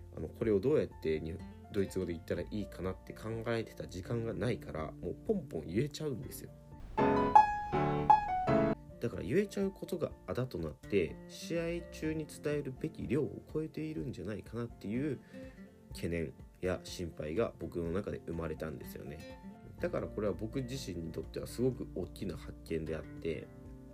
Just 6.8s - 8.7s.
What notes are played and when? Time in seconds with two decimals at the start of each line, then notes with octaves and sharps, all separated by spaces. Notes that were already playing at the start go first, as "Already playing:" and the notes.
6.98 F#2 C#3 G#3 B3 A5
7.16 B5
7.35 G#5
7.72 D2 D3 F#3 A3
8.10 G#5
8.28 F#5
8.47 C#2 C#3 E3 A3 E5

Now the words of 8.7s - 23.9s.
だから言えちゃうことがあだとなって試合中に伝えるべき量を超えているんじゃないかなっていう懸念や心配が僕の中で生まれたんですよね。だからこれは僕自身にとってはすごく大きな発見であって、